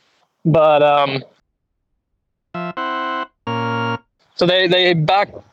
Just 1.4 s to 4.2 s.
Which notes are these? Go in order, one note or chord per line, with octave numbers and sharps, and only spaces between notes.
F3 E5
C4 E4 C5 F#5
A#2 A#3 C#4 F6